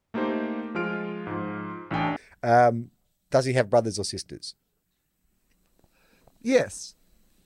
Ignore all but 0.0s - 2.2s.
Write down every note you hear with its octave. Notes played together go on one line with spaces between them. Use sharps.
A3 A#3 D#4 G4 C5
F3 G#3 F4 F6 D7
G#2 F3
A1 A2 D4 G5 G#5